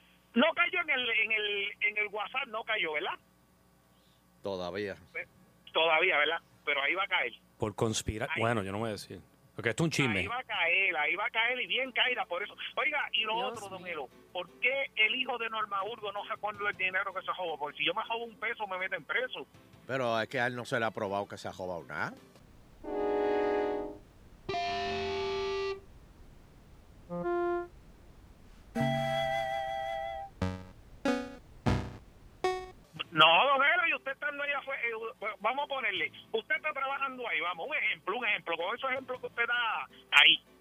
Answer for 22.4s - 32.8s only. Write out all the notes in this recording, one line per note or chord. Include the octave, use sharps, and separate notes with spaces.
B3 D4 D#4 F#4 G#4
G4 F5
F3
F4
C#3 A#3 E5 G5
F#2
B3 C#4
C2 G2 B2
F#4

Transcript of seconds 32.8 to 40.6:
No, don Elo, y usted estando allá fue, eh, vamos a ponerle, usted está trabajando ahí, vamos, un ejemplo, un ejemplo, con esos ejemplos que usted da ahí.